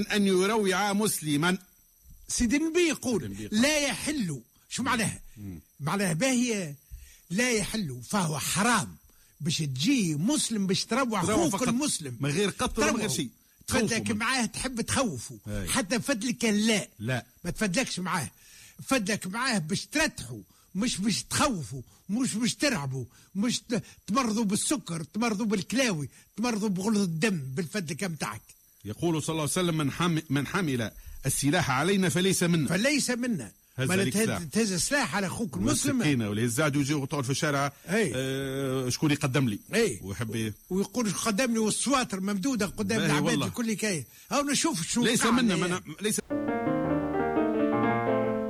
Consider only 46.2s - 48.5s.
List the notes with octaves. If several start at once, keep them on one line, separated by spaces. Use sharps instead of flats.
A2 D4
A#3
D#3 C4
D#2
D4
D#2
G4
A#3
A3 D#4
A3
D4
A#2
A#3
A#2
A3 C4
A3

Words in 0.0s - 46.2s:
أن يروع مسلما. سيدي النبي يقول. لا يحل. شو معناها؟ معناها باهية لا يحل. فهو حرام. باش تجي مسلم باش تروع أخوك فقط. المسلم من غير قتل من غير. شيء. تفدلك معاه تحب تخوفه. حتى فدلك لا لا. ما تفدلكش معاه فدلك معاه باش ترتحوا مش باش تخوفوا مش باش ترعبوا مش تمرضوا بالسكر تمرضوا بالكلاوي تمرضوا بغلظ الدم بالفدلك متاعك يقول صلى الله عليه وسلم من حمل, من حمل السلاح علينا فليس منا فليس منا هز. تهز سلاح. على أخوك المسلم. السكينه ولا الزاد ويجي وتقعد في الشارع. آه شكون يقدم لي؟ أي. ويحب ويقول قدمني والسواتر ممدودة قدام العباد والله. لكل كاي أو نشوف شو ليس منا. منا ليس